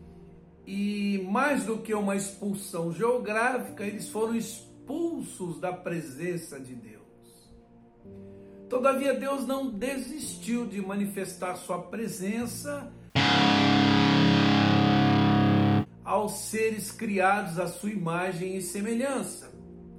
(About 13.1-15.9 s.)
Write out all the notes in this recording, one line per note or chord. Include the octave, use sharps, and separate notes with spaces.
G#2 C#3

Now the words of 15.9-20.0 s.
aos seres criados à sua imagem e semelhança.